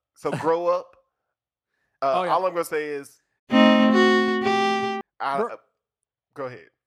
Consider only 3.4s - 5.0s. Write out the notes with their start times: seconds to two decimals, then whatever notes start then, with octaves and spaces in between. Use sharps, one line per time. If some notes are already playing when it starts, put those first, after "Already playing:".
3.50 A3 C4 D#4
3.92 F#4
4.43 G4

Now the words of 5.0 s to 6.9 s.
I, Bro- go ahead.